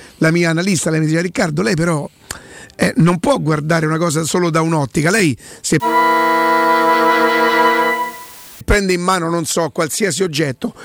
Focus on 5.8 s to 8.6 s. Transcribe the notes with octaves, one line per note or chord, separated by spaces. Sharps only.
E3 A#3 B5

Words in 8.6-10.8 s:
prende in mano, non so, qualsiasi oggetto,